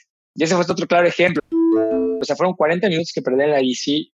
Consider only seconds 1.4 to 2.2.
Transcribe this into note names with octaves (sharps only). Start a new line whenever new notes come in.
E4
A4 E5
C4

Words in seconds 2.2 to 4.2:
O sea, fueron 40 minutos que perdí en la bici.